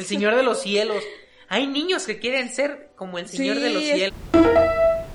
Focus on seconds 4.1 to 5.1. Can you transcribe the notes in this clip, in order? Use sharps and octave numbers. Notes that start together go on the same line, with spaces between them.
E4
A#4
E5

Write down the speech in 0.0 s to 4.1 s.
El Señor de los Cielos. Hay niños que quieren ser como el Señor sí, de los Cielos.